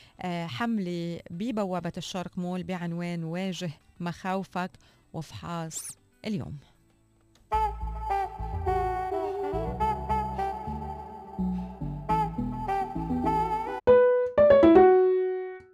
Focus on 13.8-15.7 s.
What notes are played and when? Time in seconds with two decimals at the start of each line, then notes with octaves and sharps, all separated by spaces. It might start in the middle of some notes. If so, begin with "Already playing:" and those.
13.87 B4
14.38 D5
14.50 C#5
14.63 E4
14.75 F#4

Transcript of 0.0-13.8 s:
آه، حملة ببوابة الشرق مول بعنوان واجه مخاوفك وفحاص اليوم.